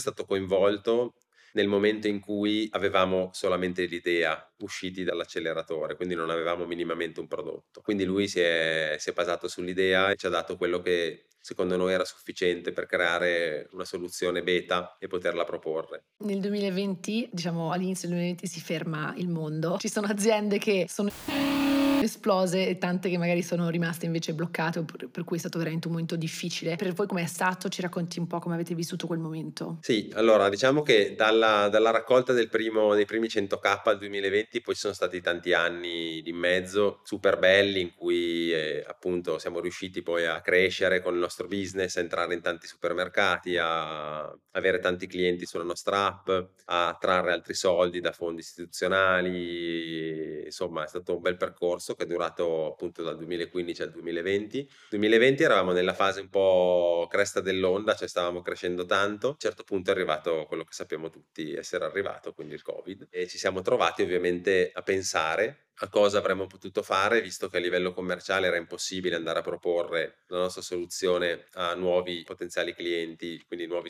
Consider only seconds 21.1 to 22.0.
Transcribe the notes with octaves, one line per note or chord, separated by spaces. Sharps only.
C#4 D#4